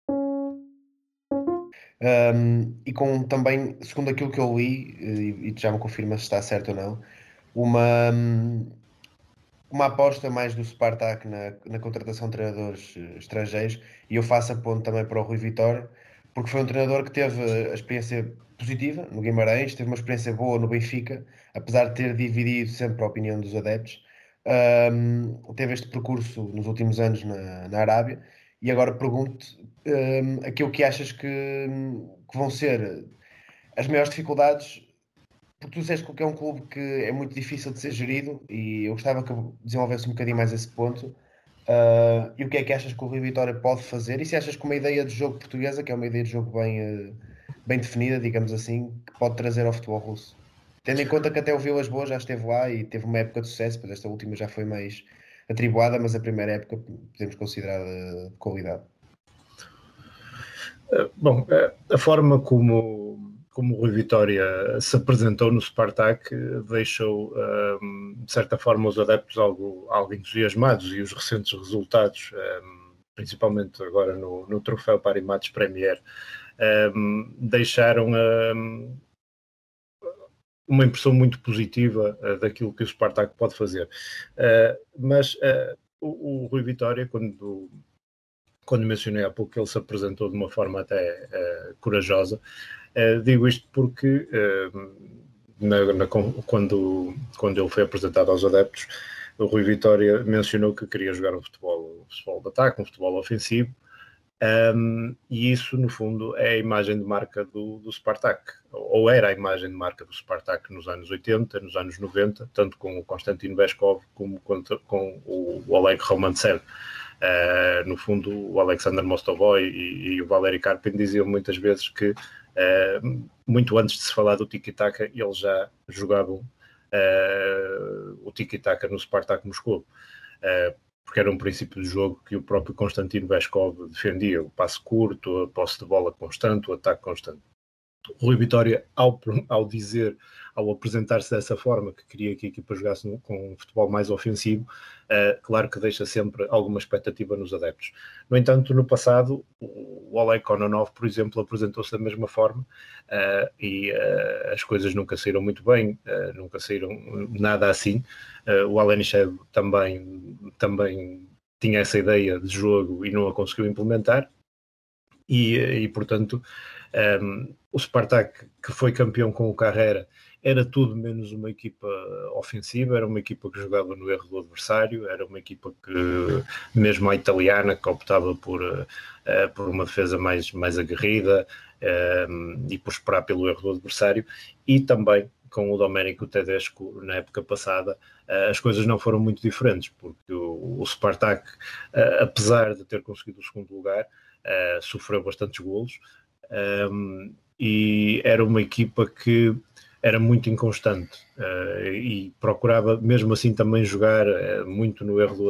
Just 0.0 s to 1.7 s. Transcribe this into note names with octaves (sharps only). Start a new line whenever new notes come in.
C#4
C#4
F4